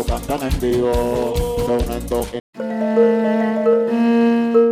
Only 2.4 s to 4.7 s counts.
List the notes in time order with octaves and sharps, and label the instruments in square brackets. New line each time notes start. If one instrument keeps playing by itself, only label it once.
[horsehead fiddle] A3 [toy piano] C5
[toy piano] F5
D#5
A#4
C5
D#5
F5
D#5
A#4
C5
[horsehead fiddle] A#3
[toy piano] A#4